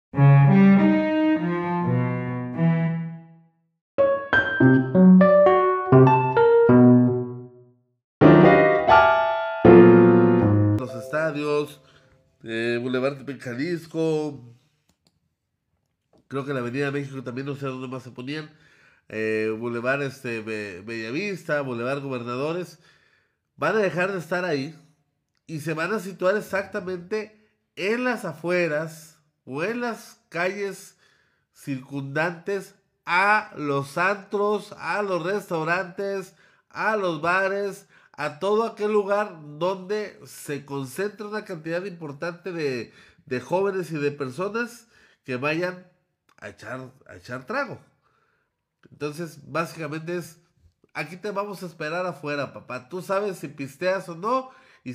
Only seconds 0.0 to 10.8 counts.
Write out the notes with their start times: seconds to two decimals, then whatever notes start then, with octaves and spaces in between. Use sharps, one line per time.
0.16 C#3
0.50 G3
0.82 D#4
1.39 F3
1.85 B2
2.55 E3
3.98 C#5
4.33 G6
4.60 C3
4.95 F#3
5.21 D5
5.46 F#4
5.92 C3
6.07 A5
6.37 A#4
6.69 B2
8.21 D#3 F3 F#3 C#4 D4 E4
8.43 F#4 G4 B4 D#5 F5
8.87 E5 F#5 G#5 A5 D6 F6
9.65 A#2 F3 F#3 B3 F4 A4
10.41 G#2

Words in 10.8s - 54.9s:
los estadios, eh, Boulevard de Jalisco, creo que la Avenida México también no sé dónde más se ponían, eh, Boulevard este, Be- Bellavista, Boulevard Gobernadores, van a dejar de estar ahí y se van a situar exactamente en las afueras o en las calles circundantes a los antros, a los restaurantes, a los bares, a todo aquel lugar donde se concentra una cantidad importante de, de jóvenes y de personas que vayan a echar, a echar trago. Entonces, básicamente es, aquí te vamos a esperar afuera, papá. Tú sabes si pisteas o no, y